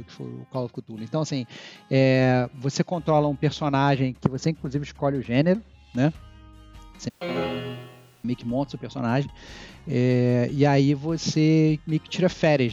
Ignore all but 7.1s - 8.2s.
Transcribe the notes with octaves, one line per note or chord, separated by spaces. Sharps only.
F3
B2
E2
B2